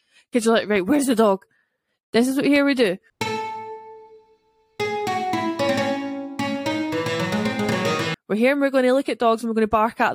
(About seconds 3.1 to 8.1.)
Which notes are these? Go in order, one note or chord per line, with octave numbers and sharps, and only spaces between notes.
A4
G#4
F#4
E4
C#4
C4
C#4
C#4
D#4
E3
E3
F#3
G#3
C4
G#3
E3
F#3
D#3
E3